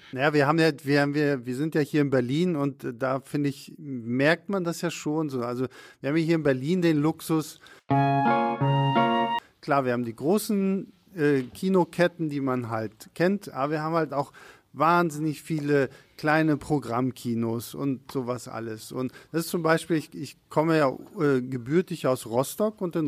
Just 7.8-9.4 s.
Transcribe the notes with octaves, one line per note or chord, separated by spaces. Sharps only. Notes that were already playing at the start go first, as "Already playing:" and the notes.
C#3 G#5
A#3 F4 C#5
C#3 A#5
A#3 F4 C#5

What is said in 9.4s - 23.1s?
klar, wir haben die großen äh, Kinoketten, die man halt kennt, aber wir haben halt auch wahnsinnig viele kleine Programmkinos und sowas alles. Und das ist zum Beispiel, ich, ich komme ja äh, gebürtig aus Rostock und in